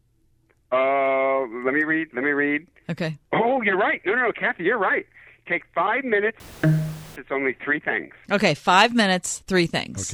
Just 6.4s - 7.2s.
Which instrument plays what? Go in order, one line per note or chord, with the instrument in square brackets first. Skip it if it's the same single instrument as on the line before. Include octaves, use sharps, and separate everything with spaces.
[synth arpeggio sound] D#3